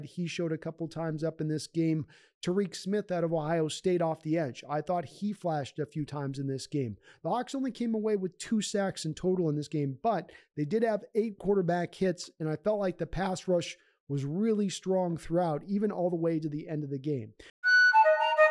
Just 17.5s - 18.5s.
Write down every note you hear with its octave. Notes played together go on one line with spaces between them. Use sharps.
F#6
A5
D#5
A#5
D#5